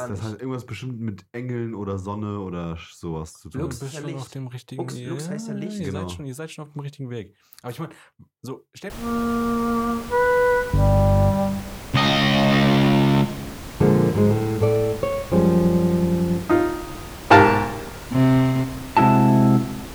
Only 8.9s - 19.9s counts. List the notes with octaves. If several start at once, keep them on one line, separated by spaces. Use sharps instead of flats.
A#3
B4
G1 G3
C#2 D#5
A#2 D3 F3 G#3 A#3 D4
F2 G#2 F#3 G#3
A2
A2 A4 D5
C#5
F#2 F3 G3 G#3 C#4
D#4 F4
B1 G#2 G4 A#4 F5 A5
C3
C3 G#3 E4 F#4 A5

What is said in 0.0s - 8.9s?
heißt, das hat irgendwas bestimmt mit Engeln oder Sonne oder sowas zu tun. Lux Du bist schon auf dem richtigen Lux- Lux heißt ja Licht. Ihr, Genau. seid schon, ihr seid schon auf dem richtigen Weg. Aber ich meine, so, stell